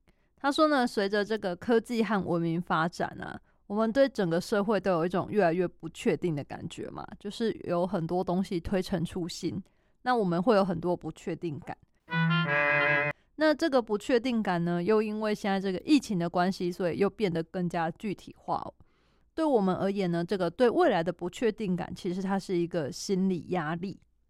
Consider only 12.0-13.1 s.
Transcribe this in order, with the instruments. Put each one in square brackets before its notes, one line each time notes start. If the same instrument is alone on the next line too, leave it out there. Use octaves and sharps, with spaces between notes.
[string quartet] E3 [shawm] B4
[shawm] F4
[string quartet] D3 [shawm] E4
[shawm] E4
F4
E4